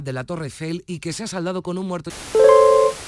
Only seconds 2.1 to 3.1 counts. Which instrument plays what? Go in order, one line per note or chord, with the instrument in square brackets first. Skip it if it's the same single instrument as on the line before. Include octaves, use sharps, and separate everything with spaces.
[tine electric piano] A4
C5
C#5
C6